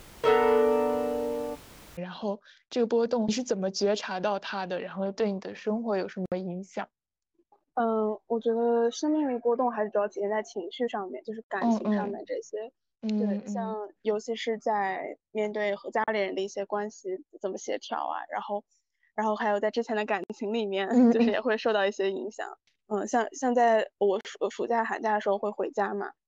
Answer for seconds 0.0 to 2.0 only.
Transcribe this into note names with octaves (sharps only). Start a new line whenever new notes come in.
B3 D4 A4 A#4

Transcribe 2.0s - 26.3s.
然后这个波动你是怎么觉察到它的？然后对你的生活有什么影响？嗯，我觉得生命力波动还是主要体现在情绪上面，就是感情上面这些。对，像尤其是在面对和家里人的一些关系怎么协调啊，然后。然后还有在之前的感情里面，就是也会受到一些影响。嗯，像像在我暑暑假寒假的时候会回家嘛，